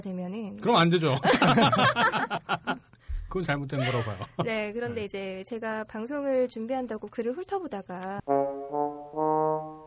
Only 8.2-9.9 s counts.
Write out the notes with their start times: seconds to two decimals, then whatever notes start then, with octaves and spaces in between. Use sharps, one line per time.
8.28 C#3
8.71 D3
9.16 D#3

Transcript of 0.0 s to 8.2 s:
되면은 그럼 안 되죠. 그건 잘못된 거라고 봐요. 네, 그런데 이제 제가 방송을 준비한다고 글을 훑어보다가